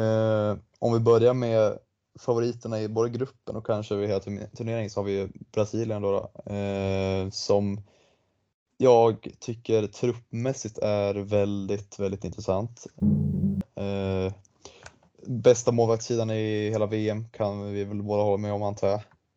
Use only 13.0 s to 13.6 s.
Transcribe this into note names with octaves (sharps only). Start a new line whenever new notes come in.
F#2 D3 G#3
F#3
G3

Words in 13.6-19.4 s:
Eh, bästa målvaktssidan i hela VM kan vi väl båda hålla med om antar jag.